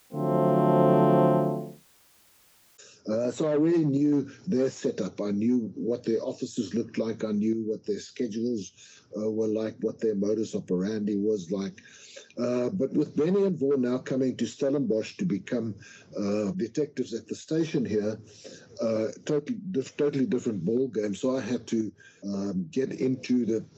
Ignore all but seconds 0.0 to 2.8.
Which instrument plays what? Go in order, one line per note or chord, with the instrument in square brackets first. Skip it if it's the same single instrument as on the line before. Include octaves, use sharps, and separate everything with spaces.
[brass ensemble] D3 F3 F#3 A3 C4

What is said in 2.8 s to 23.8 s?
Uh, so I really knew their setup. I knew what their offices looked like. I knew what their schedules uh, were like, what their modus operandi was like. Uh, but with Benny and Vaughn now coming to Stellenbosch to become uh, detectives at the station here, uh, totally, dif- totally different ball game. So I had to um, get into the